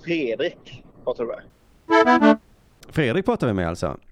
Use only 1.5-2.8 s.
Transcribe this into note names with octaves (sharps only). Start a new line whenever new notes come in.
E4 A4
B3 E4
A3 D4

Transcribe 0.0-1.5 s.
Fredrik pratar du med?